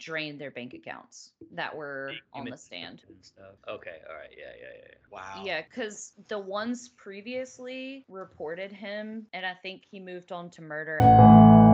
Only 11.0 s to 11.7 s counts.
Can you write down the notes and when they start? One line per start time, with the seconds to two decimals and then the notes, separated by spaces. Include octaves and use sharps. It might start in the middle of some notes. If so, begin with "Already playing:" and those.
Already playing: A1 F#5
11.18 A2 E3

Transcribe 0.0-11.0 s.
drained their bank accounts that were on the stand. And stuff. Okay, all right, yeah, yeah, yeah. yeah. Wow. Yeah, because the ones previously reported him, and I think he moved on to murder